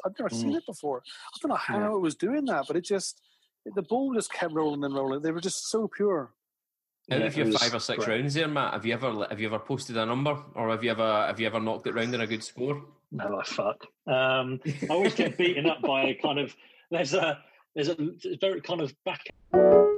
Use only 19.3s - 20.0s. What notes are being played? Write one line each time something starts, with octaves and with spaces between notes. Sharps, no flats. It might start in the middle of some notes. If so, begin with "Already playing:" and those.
F#3 B3 E4 F#4 A4 D5
G#4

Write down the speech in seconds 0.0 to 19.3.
I've never seen it before. I don't know how it was doing that, but it just the ball just kept rolling and rolling. They were just so pure. Out Yeah, of your it was five or six great. rounds there, Matt, have you ever have you ever posted a number, or have you ever have you ever knocked it round in a good score? No, I fuck. Um, I always get beaten up by a kind of there's a there's a very kind of back